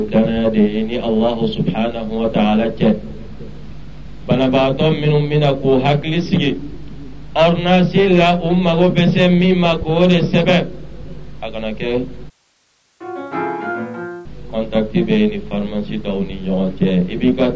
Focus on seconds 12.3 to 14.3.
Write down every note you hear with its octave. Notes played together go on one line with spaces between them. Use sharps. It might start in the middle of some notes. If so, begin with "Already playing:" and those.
F4 F#4
C#4
C#3 F3 C4 E4 G#4 A4
A#3 F4 F5 F#6
A#2 B3
F3